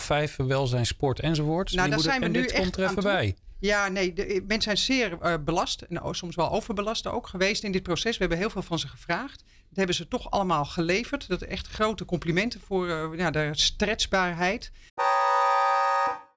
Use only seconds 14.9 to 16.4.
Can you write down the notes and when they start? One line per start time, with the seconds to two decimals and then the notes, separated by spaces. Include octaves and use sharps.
14.98 B4 C#5 G5 A5 A#5 D#6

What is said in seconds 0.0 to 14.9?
vijf welzijn, sport enzovoort. Nou, daar zijn we en nu dit komt er echt even bij. Ja, nee, de, mensen zijn zeer uh, belast en oh, soms wel overbelast ook geweest in dit proces. We hebben heel veel van ze gevraagd. Dat hebben ze toch allemaal geleverd. Dat echt grote complimenten voor uh, ja, de stretchbaarheid.